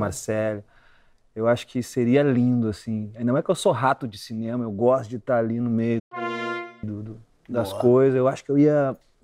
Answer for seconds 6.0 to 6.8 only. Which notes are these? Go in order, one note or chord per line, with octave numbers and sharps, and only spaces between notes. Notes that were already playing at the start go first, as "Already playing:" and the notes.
B2 A#3 F4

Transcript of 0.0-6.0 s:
Marcele. Eu acho que seria lindo, assim. Ainda mais que eu sou rato de cinema, eu gosto de estar ali no meio